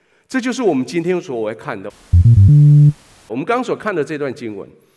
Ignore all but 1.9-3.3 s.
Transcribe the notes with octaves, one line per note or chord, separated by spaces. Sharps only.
F2
A#2
G2
D3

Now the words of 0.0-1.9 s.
这就是我们今天所要看的。